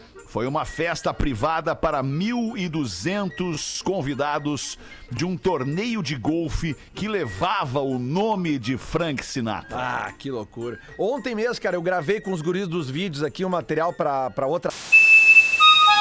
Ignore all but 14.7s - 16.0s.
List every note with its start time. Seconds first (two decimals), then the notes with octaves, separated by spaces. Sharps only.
14.92 E7
15.60 D#6
15.87 G#5